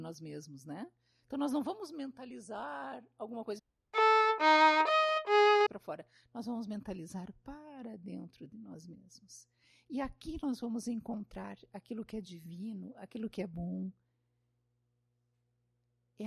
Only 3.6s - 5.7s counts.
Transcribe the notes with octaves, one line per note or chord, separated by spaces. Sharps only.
A4
D#4
D#5
G#4